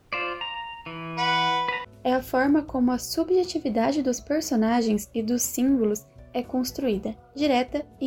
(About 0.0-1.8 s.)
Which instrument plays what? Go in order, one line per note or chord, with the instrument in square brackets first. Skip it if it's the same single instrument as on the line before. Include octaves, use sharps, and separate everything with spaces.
[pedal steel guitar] F4 C5 D5
A#5
E3
[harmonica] B4 F#5
[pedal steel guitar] B4 A#5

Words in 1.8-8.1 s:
é a forma como a subjetividade dos personagens e dos símbolos é construída, direta e